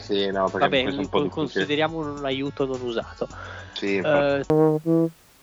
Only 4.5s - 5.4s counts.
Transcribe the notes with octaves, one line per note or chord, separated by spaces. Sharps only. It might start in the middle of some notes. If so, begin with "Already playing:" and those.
Already playing: D#3
E3